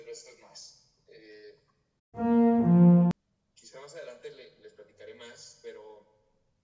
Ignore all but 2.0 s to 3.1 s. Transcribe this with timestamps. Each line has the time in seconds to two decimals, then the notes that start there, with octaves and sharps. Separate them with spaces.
2.17 A#3
2.64 F3